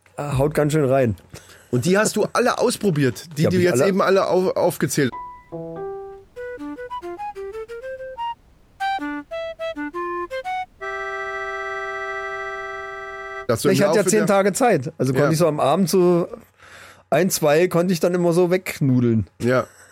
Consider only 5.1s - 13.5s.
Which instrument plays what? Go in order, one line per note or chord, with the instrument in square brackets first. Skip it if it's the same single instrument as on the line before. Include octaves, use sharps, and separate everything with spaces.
[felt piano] B5
E3
G4
[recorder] B4
D4
B4
B5
F4
G#5
G4
A4
A#4
C5
C5
A#5
G5
D4
E5
E5
D4
F4
C5
F#5
[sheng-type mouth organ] G4 E5